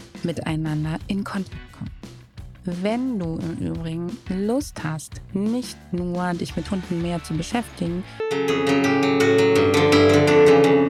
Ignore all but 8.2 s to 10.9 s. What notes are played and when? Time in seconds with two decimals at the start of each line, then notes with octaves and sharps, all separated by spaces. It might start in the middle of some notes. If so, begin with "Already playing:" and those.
Already playing: A4
8.31 C#3 F#3
8.48 F2 G#4
8.67 C#3 F#3
8.84 A2 G4
9.03 F#3
9.20 A2 F#4
9.38 F#3
9.55 G2
9.74 D3 F3
9.92 G2 E4
10.09 D3 F3
10.27 F2 D4
10.46 C#3 E3
10.64 F2